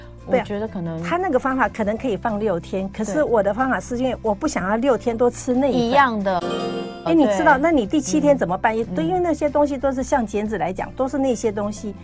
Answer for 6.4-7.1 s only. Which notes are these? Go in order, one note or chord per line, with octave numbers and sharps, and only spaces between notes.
C2 A#2 F3 D5
D#5
F5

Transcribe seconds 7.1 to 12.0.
哎，你知道，那你第七天怎么办？对，因为那些东西都是像减脂来讲，都是那些东西。